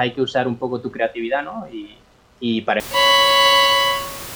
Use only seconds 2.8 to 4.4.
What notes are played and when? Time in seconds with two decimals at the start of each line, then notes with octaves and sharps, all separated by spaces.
2.92 C#5 B5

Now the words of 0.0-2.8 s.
hay que usar un poco tu creatividad, ¿no? Y, y para